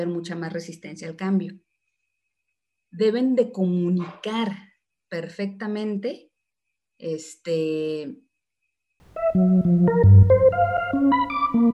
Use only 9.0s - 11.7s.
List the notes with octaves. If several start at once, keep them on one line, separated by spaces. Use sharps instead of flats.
E5
F#3
F3
A#4
G2
C5
F5
F5
C#4
B5
D6
A#3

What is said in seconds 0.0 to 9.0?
mucha más resistencia al cambio. Deben de comunicar perfectamente este,